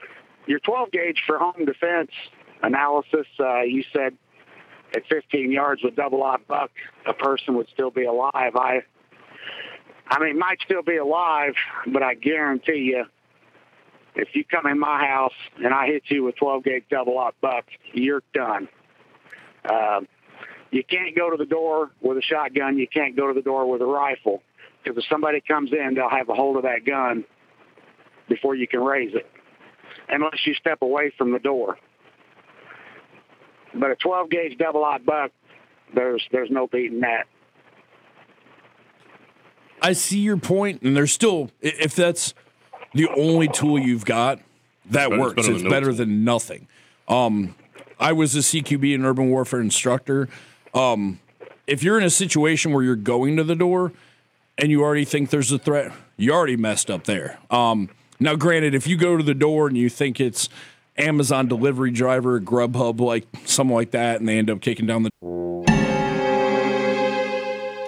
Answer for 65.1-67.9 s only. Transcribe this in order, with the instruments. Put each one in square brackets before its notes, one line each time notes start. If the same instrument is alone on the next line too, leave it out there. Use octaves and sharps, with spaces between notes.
[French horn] F2
[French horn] C3 [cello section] G#3 C#4 [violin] G#4 C5 [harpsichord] A5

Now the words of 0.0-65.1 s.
your 12 gauge for home defense analysis. Uh, you said at 15 yards with double aught buck, a person would still be alive. I, I mean, might still be alive, but I guarantee you, if you come in my house and I hit you with 12 gauge double aught buck, you're done. Uh, you can't go to the door with a shotgun. You can't go to the door with a rifle because if somebody comes in, they'll have a hold of that gun before you can raise it, unless you step away from the door. But a 12 gauge double aught buck, there's there's no beating that. I see your point, and there's still if that's the only tool you've got, that it's works. better It's than better no than nothing. Um, I was a CQB and urban warfare instructor. Um, if you're in a situation where you're going to the door and you already think there's a threat, you already messed up there. Um, now, granted, if you go to the door and you think it's Amazon delivery driver, Grubhub, like something like that, and they end up kicking down the